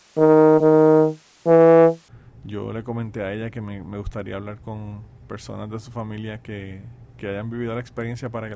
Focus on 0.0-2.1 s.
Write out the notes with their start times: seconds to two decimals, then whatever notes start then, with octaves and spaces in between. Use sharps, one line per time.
0.18 D#3
0.61 D#3
1.47 E3